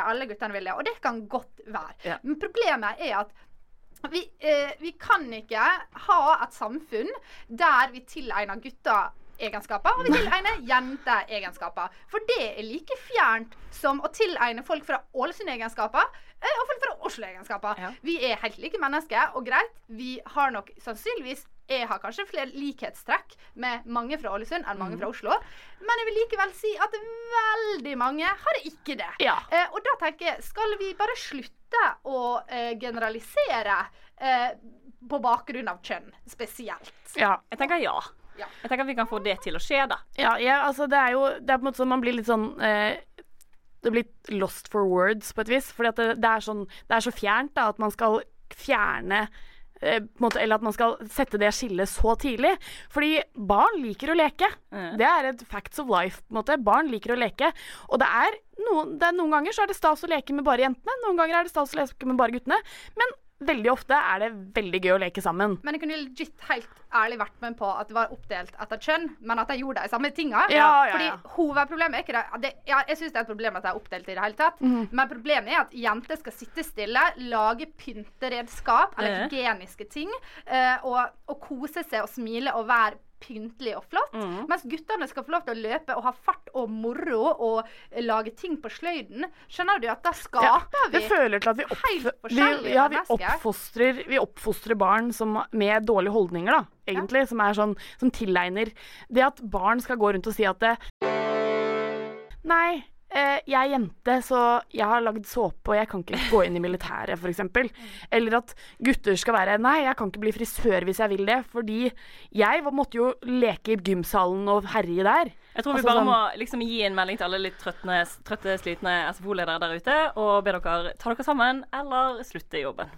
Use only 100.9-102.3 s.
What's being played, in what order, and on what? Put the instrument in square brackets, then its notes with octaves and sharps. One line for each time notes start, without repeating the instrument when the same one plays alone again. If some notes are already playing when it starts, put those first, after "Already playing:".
[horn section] D3 A3 [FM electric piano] G4 C5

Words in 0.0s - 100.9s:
Alle guttene vil det. Og det kan godt være. Ja. Men problemet er at vi, eh, vi kan ikke ha et samfunn der vi tilegner gutter egenskaper, og vi tilegner jenter egenskaper. For det er like fjernt som å tilegne folk fra Ålesund egenskaper eh, og folk fra Oslo egenskaper. Vi er helt like mennesker, og greit, vi har nok sannsynligvis jeg har kanskje flere likhetstrekk med mange fra Ålesund enn mange fra Oslo. Men jeg vil likevel si at veldig mange har ikke det. Eh, og da tenker jeg, skal vi bare slutte å eh, generalisere eh, på bakgrunn av kjønn spesielt? Ja. Jeg tenker ja. Jeg tenker at vi kan få det til å skje, da. Ja, ja, altså det er jo Det er på en måte sånn man blir litt sånn eh, Det blir lost for words på et vis. Fordi at det, det, er sånn Det er så fjernt da at man skal fjerne eh, måte, eller at man skal sette det skillet så tidlig. Fordi barn liker å leke. Det er et facts of life. på en måte. Barn liker å leke. Og det er, noen, det er noen ganger så er det stas å leke med bare jentene, noen ganger er det stas å leke med bare guttene. Men veldig ofte er det veldig gøy å leke sammen. Men jeg kunne legit helt ærlig vært med på at det var oppdelt etter kjønn, men at de gjorde de samme tinga. Ja, ja, Fordi ja. hovedproblemet er ikke det, det ja, Jeg syns det er et problem at de er oppdelt i det hele tatt, mm. men problemet er at jenter skal sitte stille, lage pynteredskap eller hygieniske ting, eh, og, og kose seg og smile og være pyntelig og flott. Mm. Mens guttene skal få lov til å løpe og ha fart og moro og lage ting på sløyden. Skjønner du at da skaper vi føler til at vi, opp, vi, ja, vi, oppfostrer, vi oppfostrer barn som, med dårlige holdninger, da, egentlig. Som er sånn Som tilegner Det at barn skal gå rundt og si at det,